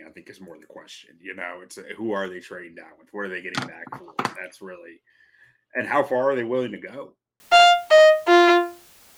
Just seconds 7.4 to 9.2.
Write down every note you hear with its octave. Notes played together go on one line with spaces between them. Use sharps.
F5
D#5
F4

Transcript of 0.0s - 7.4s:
I think is more the question. You know, it's who are they trading down with? What are they getting back for? That's really, and how far are they willing to go?